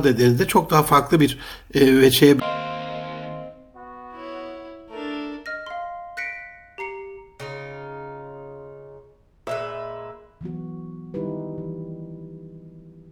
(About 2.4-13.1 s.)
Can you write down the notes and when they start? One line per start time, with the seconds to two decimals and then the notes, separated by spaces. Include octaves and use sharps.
2.41 D#2 A#3 C4 D#5 F5 C6
3.75 B3 F#4
4.12 E4 C#5
4.90 A3 D4 A4 A#4
5.46 D#5 F6 A#6
5.66 F5 C6
6.17 F#6 A#6 B6 C#7 D7
6.78 G4 A#5 C7 C#7
7.40 C#3 D#4 F4
9.47 A#2 G#3 B4 E5
10.41 E3 F#3 B3 F#4
11.14 D#3 G3 D#4 E4 G4 B4
11.58 E3